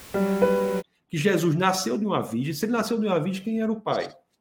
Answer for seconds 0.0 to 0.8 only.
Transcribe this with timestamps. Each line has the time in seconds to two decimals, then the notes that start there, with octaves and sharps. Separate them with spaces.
0.14 F#3 G3
0.42 B4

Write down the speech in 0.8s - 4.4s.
Que Jesus nasceu de uma virgem. Se ele nasceu de uma virgem, quem era o pai?